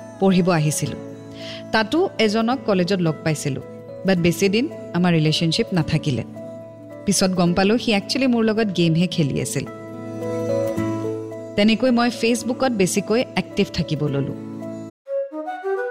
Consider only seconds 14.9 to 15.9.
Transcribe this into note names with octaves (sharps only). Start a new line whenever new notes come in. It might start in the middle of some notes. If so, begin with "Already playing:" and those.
C#5
D#4
F#5
G4
B4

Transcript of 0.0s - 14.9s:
পঢ়িব আহিছিলোঁ। তাতো এজনক কলেজত লগ পাইছিলোঁ বাট বেছিদিন আমাৰ ৰিলেশ্যনশ্বিপ নাথাকিলে। পিছত গম পালোঁ সি একচুৱেলি মোৰ লগত গেমহে খেলি আছিল। তেনেকৈ মই ফেচবুকত বেছিকৈ এক্টিভ থাকিব ল'লোঁ।